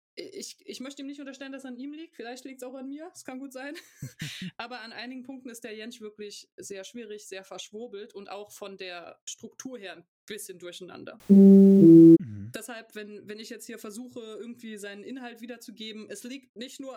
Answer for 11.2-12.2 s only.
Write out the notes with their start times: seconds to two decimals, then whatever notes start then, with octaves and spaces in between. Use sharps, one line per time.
11.30 G3
11.81 E3